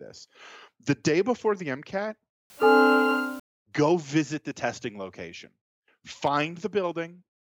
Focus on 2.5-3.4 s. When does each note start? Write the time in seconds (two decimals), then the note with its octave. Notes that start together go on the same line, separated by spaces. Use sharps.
2.62 C4 D4 A4 G#5 F6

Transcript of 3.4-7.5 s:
go visit the testing location, find the building,